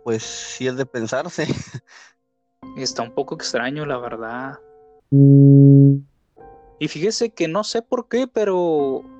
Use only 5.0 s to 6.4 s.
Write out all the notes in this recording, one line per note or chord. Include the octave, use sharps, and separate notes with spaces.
C#3